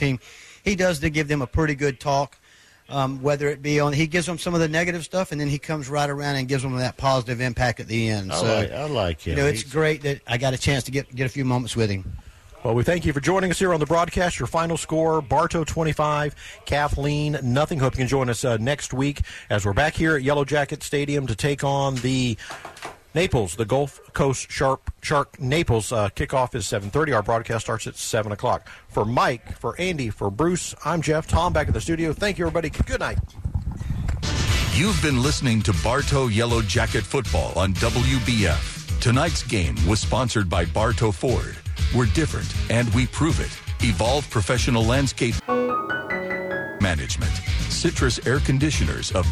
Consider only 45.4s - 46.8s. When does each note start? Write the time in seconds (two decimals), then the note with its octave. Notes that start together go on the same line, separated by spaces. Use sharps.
45.48 B3 C#6
45.69 D#6
45.90 F#6
46.10 F#3 B6
46.30 B6
46.51 G#6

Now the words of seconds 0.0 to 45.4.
team, he does to give them a pretty good talk. Um, whether it be on, he gives them some of the negative stuff, and then he comes right around and gives them that positive impact at the end. I so like- I like him. You know, it's He's- great that I got a chance to get get a few moments with him. Well, we thank you for joining us here on the broadcast. Your final score, Bartow 25, Kathleen nothing. Hope you can join us uh, next week as we're back here at Yellow Jacket Stadium to take on the Naples, the Gulf Coast Sharp Shark Naples. Uh, kickoff is 7.30. Our broadcast starts at 7 o'clock. For Mike, for Andy, for Bruce, I'm Jeff. Tom back at the studio. Thank you, everybody. Good night. You've been listening to Bartow Yellow Jacket Football on WBF. Tonight's game was sponsored by Bartow Ford. We're different and we prove it. Evolve Professional Landscape